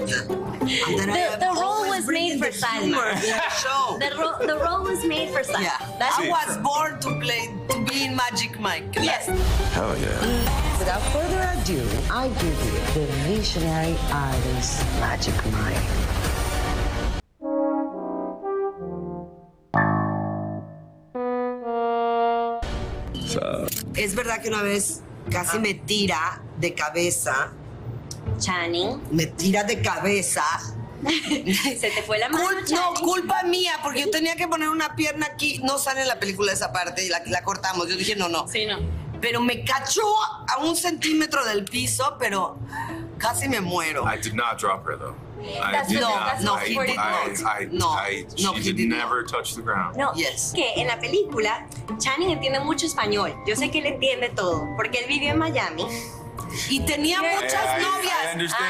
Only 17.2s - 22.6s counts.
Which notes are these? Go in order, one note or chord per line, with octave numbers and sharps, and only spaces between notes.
C#4 D#4
F#3 B3 C#4 D#4 E4 G4
G4
D#2 F3
G#1 A5
B3
A#3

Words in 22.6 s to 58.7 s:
Es verdad que una vez casi me tira de cabeza. Channing. Me tira de cabeza. Se te fue la mano, Cul- no, culpa mía, porque yo tenía que poner una pierna aquí. No sale en la película esa parte y la, la cortamos. Yo dije, no, no. Sí, no. Pero me cachó a un centímetro del piso, pero casi me muero. I did not drop her though I That's did what- not. that's No, I, he did I. I, I, she did, never touch the ground. No, que en la película Channing entiende mucho español. Yo sé que él entiende todo, porque él vivió en Miami. Y tenía Yeah. muchas novias.